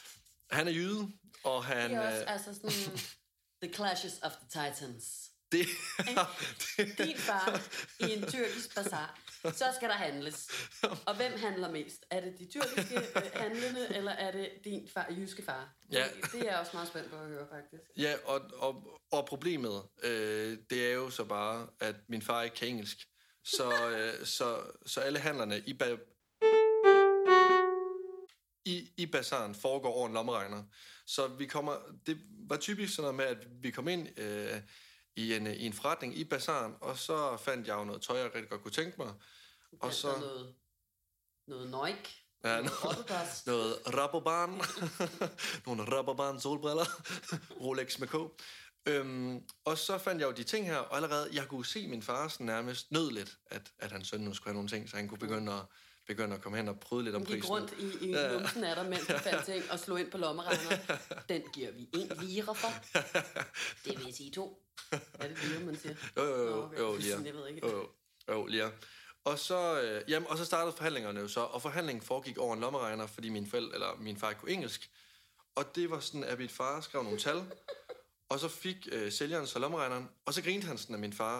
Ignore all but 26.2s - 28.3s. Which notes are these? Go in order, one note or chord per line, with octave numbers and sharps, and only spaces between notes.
A4
G4
F#4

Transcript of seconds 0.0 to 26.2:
Han er jyde, og han... Det er også øh, altså sådan... The Clashes of the Titans. det, Din far i en tyrkisk bazar. Så skal der handles. Og hvem handler mest? Er det de tyrkiske øh, handlende, eller er det din far, jyske far? Ja. Det, det er jeg også meget spændt på at høre, faktisk. Ja, og, og, og problemet, øh, det er jo så bare, at min far ikke kan engelsk. Så, øh, så, så alle handlerne i,